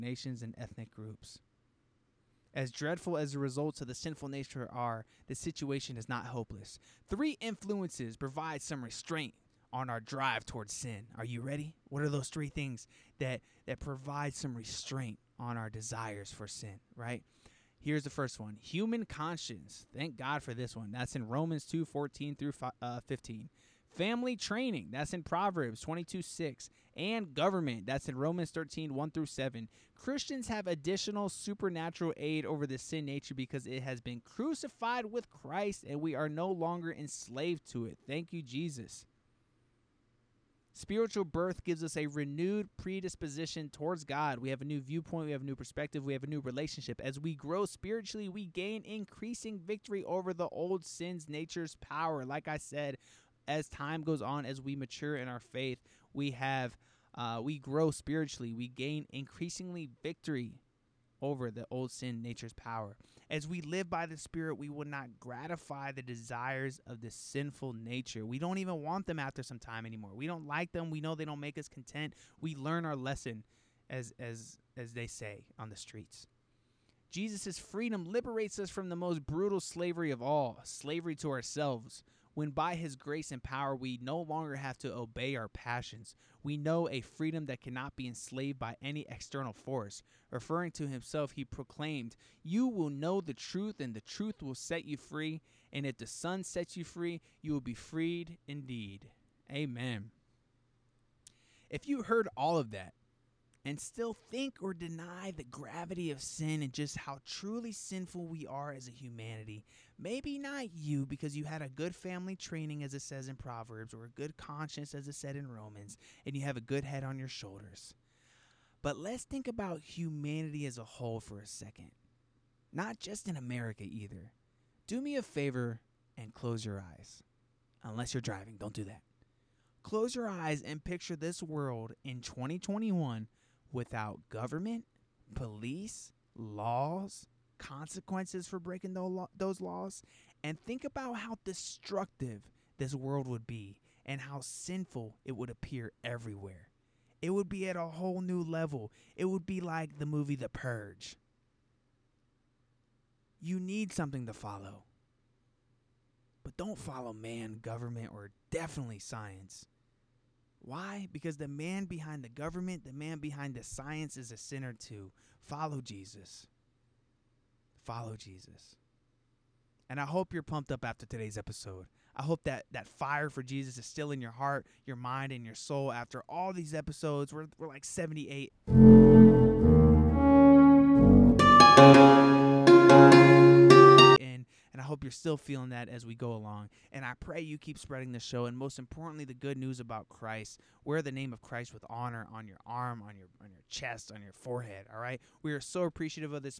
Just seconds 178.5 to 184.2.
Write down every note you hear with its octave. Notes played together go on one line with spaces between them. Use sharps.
F1 A3
D#2
C#4
G1
D5
G#5
C#3
C#3
F4
C#3
F4
G4
A#5